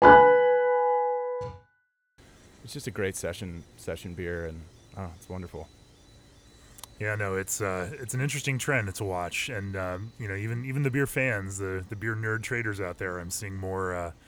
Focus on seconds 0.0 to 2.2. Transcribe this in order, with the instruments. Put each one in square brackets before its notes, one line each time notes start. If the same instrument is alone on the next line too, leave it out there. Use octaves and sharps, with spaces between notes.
[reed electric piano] B4 [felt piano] G#5 B5 F#6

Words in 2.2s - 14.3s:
It's just a great session session beer, and oh, it's wonderful. Yeah, no, it's uh, it's an interesting trend to watch, and um, you know, even even the beer fans, the the beer nerd traders out there, I'm seeing more uh,